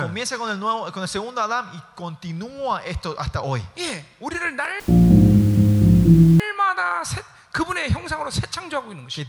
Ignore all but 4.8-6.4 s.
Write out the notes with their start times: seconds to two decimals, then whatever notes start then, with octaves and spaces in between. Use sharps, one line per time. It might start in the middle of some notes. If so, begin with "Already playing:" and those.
4.88 A#1
5.10 G#2
5.34 G#2
5.57 G#2
5.81 A#1
6.05 E3